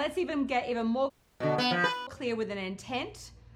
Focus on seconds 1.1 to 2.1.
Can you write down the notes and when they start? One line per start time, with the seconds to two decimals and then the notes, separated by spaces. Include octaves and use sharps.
1.40 B2 D3
1.58 B3
1.71 F3
1.84 B4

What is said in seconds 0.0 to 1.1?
let's even get even more